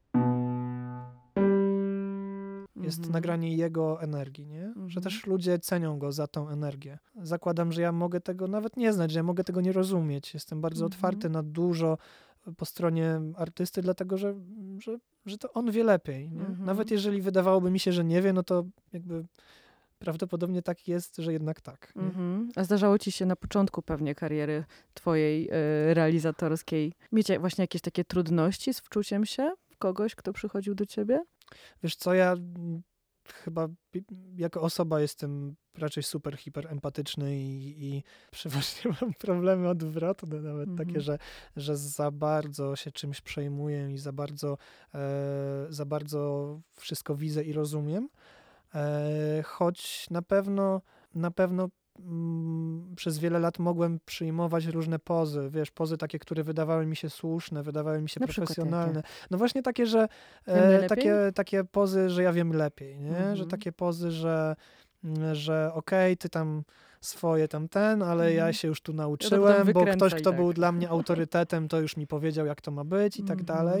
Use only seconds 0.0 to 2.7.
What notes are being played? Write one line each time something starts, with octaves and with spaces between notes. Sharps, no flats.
B2
G3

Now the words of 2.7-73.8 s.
Jest Mhm. nagranie jego energii, nie? Że Mhm. też ludzie cenią go za tą energię. Zakładam, że ja mogę tego nawet nie znać, że ja mogę tego nie rozumieć. Jestem bardzo Mhm. otwarty na dużo po stronie artysty, dlatego że, że, że to on wie lepiej. Nawet jeżeli wydawałoby mi się, że nie wie, no to jakby prawdopodobnie tak jest, że jednak tak. Mhm. A zdarzało ci się na początku pewnie kariery twojej e, realizatorskiej mieć właśnie jakieś takie trudności z wczuciem się w kogoś, kto przychodził do ciebie? Wiesz co, ja mm, chyba jako osoba jestem raczej super, hiper empatyczny i, i przeważnie mam problemy odwrotne, nawet Mhm. takie, że, że za bardzo się czymś przejmuję i za bardzo, e, za bardzo wszystko widzę i rozumiem. E, choć na pewno, na pewno mm, przez wiele lat mogłem przyjmować różne pozy, wiesz, pozy takie, które wydawały mi się słuszne, wydawały mi się Na profesjonalne. No właśnie takie, że e, takie, takie pozy, że ja wiem lepiej, nie? Mhm. Że takie pozy, że, mm, że okej, ty tam swoje tam ten, ale ja Mhm. się już tu nauczyłem, bo wykręcaj, ktoś, kto tak. był dla mnie autorytetem, to już mi powiedział, jak to ma być i tak dalej.